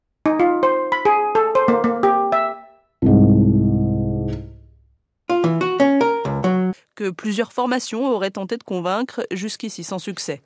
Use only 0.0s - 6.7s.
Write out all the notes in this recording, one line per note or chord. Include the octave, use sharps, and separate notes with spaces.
D#4
F4
C5
B5
G#4
A4
C5
A#3
A#3
G4
E5
C2 G#2
F4
E3
F#4
C#4
A#4
C#2
F#3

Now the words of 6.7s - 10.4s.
que plusieurs formations auraient tenté de convaincre, jusqu'ici sans succès.